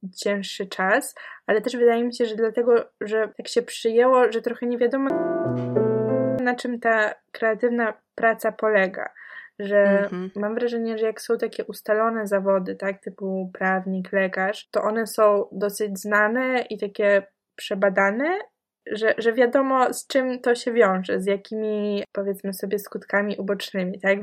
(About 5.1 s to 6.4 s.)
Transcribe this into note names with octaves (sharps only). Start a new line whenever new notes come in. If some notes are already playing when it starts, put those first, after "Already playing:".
Already playing: F3 G3 A3 B3 D4 E4 F4 G4
B2 B3
A3 A4
C4 C5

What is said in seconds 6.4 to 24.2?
na czym ta kreatywna praca polega że mm-hmm. mam wrażenie, że jak są takie ustalone zawody, tak, typu prawnik, lekarz, to one są dosyć znane i takie przebadane, że, że wiadomo z czym to się wiąże, z jakimi powiedzmy sobie skutkami ubocznymi, tak?